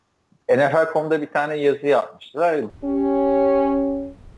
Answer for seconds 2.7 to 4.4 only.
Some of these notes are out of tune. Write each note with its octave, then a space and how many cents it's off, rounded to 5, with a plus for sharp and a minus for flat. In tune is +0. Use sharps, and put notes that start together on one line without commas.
C#4 +0 G4 +0